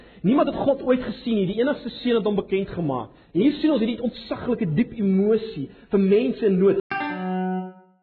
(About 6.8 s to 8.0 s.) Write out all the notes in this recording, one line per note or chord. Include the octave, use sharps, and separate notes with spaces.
G4
D4
F#3